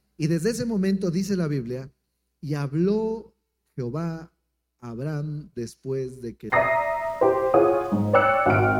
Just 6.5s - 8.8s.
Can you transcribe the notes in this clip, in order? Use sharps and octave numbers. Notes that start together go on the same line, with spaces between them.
D5 E5 A#5 D#6 A#6 C7
G4 C5
F4 G#4 C#5 F#5 D#6
G#2
C#5 D5 G5 E6 F#6 C#7
G#1 F#5 G5 F6 D7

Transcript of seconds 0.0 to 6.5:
y desde ese momento dice la Biblia, y habló Jehová a Abraham después de que